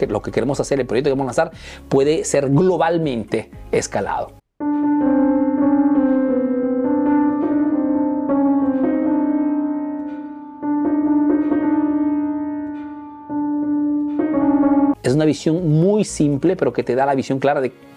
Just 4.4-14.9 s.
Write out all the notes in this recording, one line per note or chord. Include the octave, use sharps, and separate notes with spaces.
D4
D4
C4
C#4
D4
C#4
C4
B3
C4
D4
D4
D4
D#4
D4
C4
D4
C#4
C4
D#4
D4
D4
D#4
D4
D#4
D#4
D4
D4
D4
D#4
C#4
D4
C#4